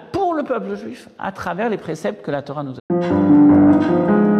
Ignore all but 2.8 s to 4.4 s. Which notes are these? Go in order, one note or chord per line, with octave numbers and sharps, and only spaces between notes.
F3
G2
D3
G1
D#4
F3
G#3